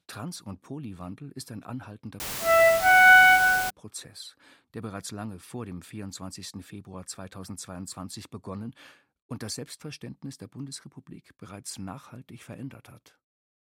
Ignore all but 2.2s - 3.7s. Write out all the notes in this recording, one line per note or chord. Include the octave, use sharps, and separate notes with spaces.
E5
F#5